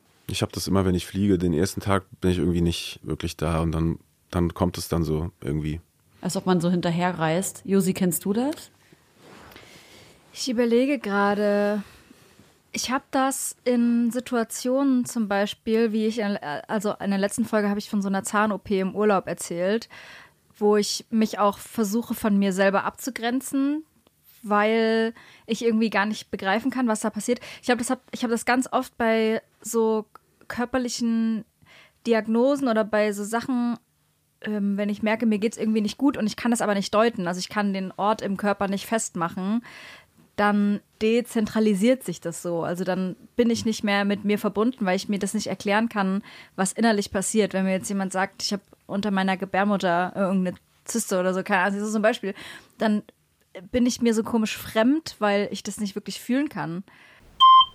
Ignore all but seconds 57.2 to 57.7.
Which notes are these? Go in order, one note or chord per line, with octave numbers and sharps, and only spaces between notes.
C6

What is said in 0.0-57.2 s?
Ich habe das immer, wenn ich fliege. Den ersten Tag bin ich irgendwie nicht wirklich da und dann, dann kommt es dann so irgendwie. Als ob man so hinterher reist. Josi, kennst du das? Ich überlege gerade, ich habe das in Situationen zum Beispiel, wie ich, also in der letzten Folge habe ich von so einer Zahn-OP im Urlaub erzählt, wo ich mich auch versuche von mir selber abzugrenzen, weil ich irgendwie gar nicht begreifen kann, was da passiert. Ich habe das, hab, ich hab das ganz oft bei so körperlichen Diagnosen oder bei so Sachen, ähm, wenn ich merke, mir geht es irgendwie nicht gut und ich kann das aber nicht deuten, also ich kann den Ort im Körper nicht festmachen, dann dezentralisiert sich das so. Also dann bin ich nicht mehr mit mir verbunden, weil ich mir das nicht erklären kann, was innerlich passiert. Wenn mir jetzt jemand sagt, ich habe unter meiner Gebärmutter irgendeine Zyste oder so, keine Ahnung, so zum Beispiel, dann bin ich mir so komisch fremd, weil ich das nicht wirklich fühlen kann.